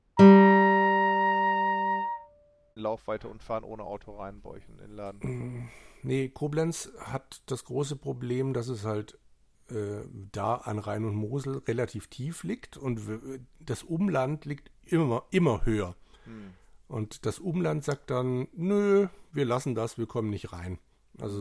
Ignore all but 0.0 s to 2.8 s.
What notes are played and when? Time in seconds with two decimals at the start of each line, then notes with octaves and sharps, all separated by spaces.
0.19 G3 A#5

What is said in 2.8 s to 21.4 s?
Laufweite und fahren ohne Auto rein bei euch in den Laden? Mm, nee, Koblenz hat das große Problem, dass es halt äh, da an Rhein und Mosel relativ tief liegt und das Umland liegt immer, immer höher. Hm. Und das Umland sagt dann, nö, wir lassen das, wir kommen nicht rein. Also